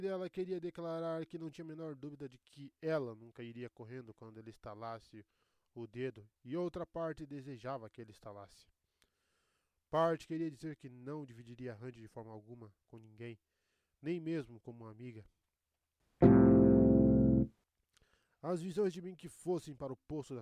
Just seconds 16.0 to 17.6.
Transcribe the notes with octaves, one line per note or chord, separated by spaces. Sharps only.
C2 A2 C3 F3